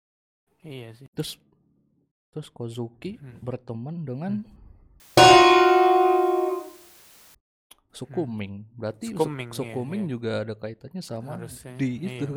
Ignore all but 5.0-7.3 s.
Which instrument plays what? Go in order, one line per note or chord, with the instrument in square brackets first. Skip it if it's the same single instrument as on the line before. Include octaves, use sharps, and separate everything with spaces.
[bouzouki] D#4 F4 F#4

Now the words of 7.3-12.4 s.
Sukuming berarti Su- Sukuming, iya, Sukuming iya. juga ada kaitannya sama Harusnya, di itu iya.